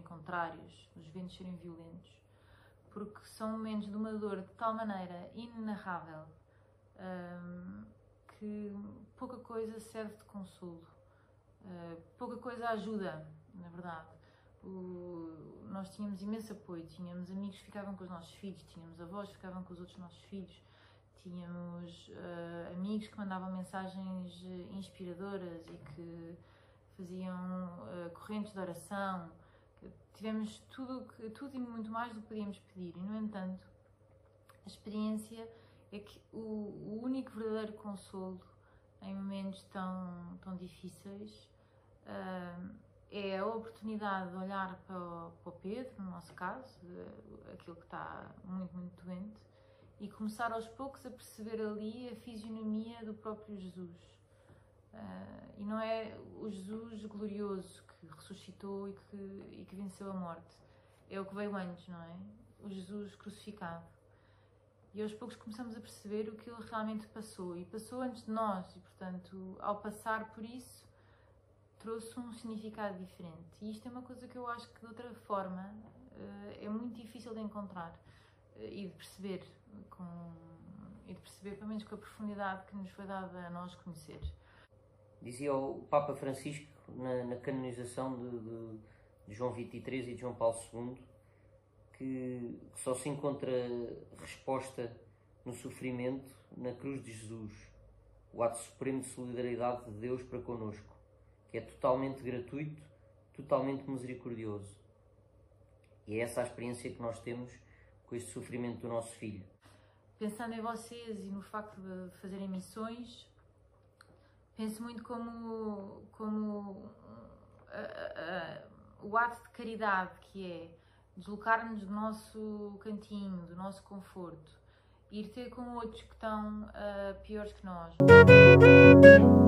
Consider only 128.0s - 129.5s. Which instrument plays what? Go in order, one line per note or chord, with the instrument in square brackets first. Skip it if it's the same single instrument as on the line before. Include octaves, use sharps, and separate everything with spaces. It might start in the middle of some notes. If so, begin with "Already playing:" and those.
Already playing: [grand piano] C#3 F#3 C#4
[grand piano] F#2 [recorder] A#4
[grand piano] C#3 [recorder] B4
[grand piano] F#3
[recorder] A#4
[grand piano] C#4 [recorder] B4
[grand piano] F#2
[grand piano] G#3 [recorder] C#5
[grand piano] B3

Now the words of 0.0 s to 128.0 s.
contrários dos ventos serem violentos porque são momentos de uma dor de tal maneira inenarrável hum, que pouca coisa serve de consolo, uh, pouca coisa ajuda, na verdade. O, nós tínhamos imenso apoio, tínhamos amigos que ficavam com os nossos filhos, tínhamos avós que ficavam com os outros nossos filhos, tínhamos uh, amigos que mandavam mensagens inspiradoras e que faziam uh, correntes de oração. Tivemos tudo, tudo e muito mais do que podíamos pedir, e no entanto, a experiência é que o, o único verdadeiro consolo em momentos tão, tão difíceis uh, é a oportunidade de olhar para o, para o Pedro, no nosso caso, aquele que está muito, muito doente, e começar aos poucos a perceber ali a fisionomia do próprio Jesus. Uh, e não é o Jesus glorioso que ressuscitou e que, e que venceu a morte, é o que veio antes, não é? O Jesus crucificado. E aos poucos começamos a perceber o que ele realmente passou. E passou antes de nós, e portanto, ao passar por isso, trouxe um significado diferente. E isto é uma coisa que eu acho que de outra forma eh, é muito difícil de encontrar eh, e de perceber, com, e de perceber pelo menos com a profundidade que nos foi dada a nós conhecer. Dizia o Papa Francisco na, na canonização de, de, de João XXIII e de João Paulo II que só se encontra resposta no sofrimento na cruz de Jesus, o ato supremo de solidariedade de Deus para conosco, que é totalmente gratuito, totalmente misericordioso. E é essa a experiência que nós temos com este sofrimento do nosso filho. Pensando em vocês e no facto de fazerem missões, penso muito como, como o ato de caridade que é deslocar-nos do nosso cantinho, do nosso conforto, ir ter com outros que estão uh, piores que nós,